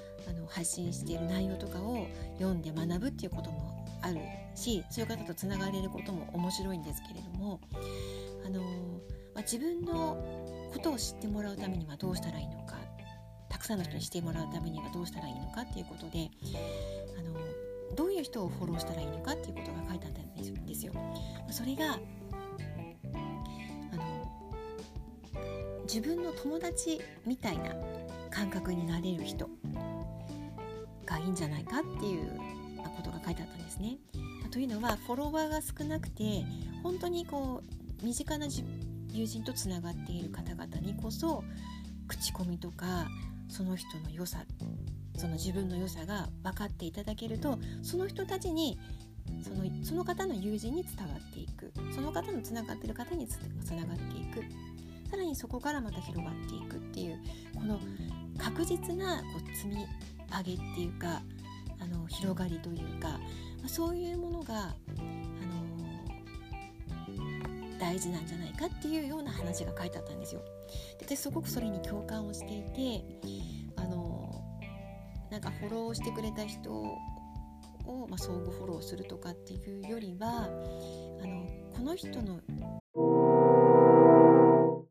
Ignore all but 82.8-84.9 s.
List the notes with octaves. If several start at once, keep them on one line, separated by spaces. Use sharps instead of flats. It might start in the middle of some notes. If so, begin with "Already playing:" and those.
C3 E3 B3 E4 A#4